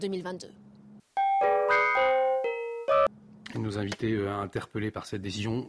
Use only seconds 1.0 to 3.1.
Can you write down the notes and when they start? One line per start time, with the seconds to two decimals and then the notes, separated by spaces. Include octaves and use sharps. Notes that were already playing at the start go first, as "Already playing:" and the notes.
1.17 G5
1.41 G#4 B4 D5
1.69 B5 D#6 F#6 G6 C7 C#7
1.95 C5 G5
2.44 A#4
2.88 C#5 D#5 D6 E6